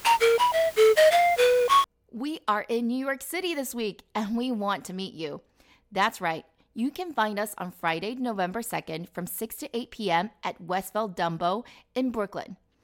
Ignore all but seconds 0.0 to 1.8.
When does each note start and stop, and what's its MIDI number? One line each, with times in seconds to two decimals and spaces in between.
0.05 0.15 82
0.20 0.36 70
0.39 0.53 83
0.53 0.68 76
0.76 0.92 69
0.97 1.11 75
1.12 1.34 77
1.37 1.69 71
1.69 1.80 85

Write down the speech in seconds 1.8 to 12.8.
We are in New York City this week, and we want to meet you. That's right. You can find us on Friday, November 2nd from 6 to 8 p.m. at Westville Dumbo in Brooklyn.